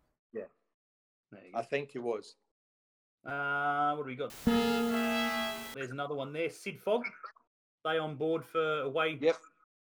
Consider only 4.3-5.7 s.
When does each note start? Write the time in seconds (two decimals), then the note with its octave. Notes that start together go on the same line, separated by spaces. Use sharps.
4.47 A#3 G#4 A4 F5
4.90 A3 G#4 E5